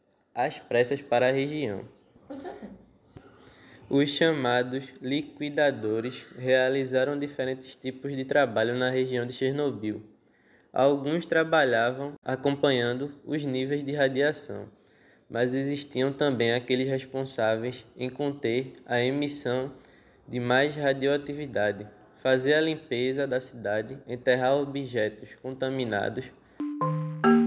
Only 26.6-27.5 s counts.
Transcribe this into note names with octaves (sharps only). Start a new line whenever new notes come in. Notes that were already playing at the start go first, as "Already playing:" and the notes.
Already playing: D4
D#3
A#3 G4